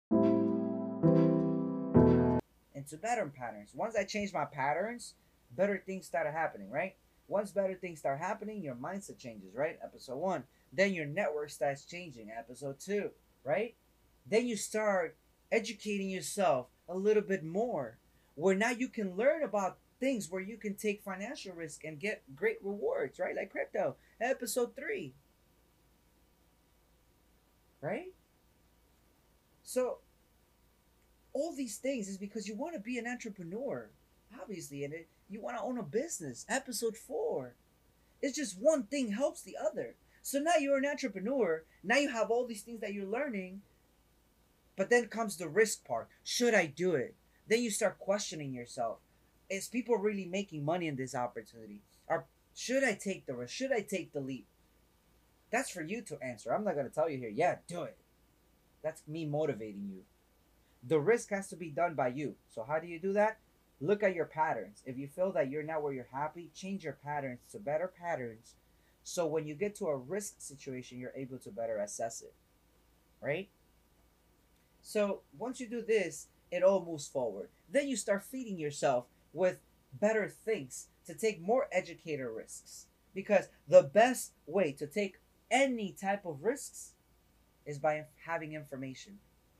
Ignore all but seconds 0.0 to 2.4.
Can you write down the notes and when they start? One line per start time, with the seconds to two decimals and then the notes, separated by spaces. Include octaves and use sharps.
0.11 A2 G3 C4 E4
1.03 E3 G3 C4
1.94 E2 B2 A3 E4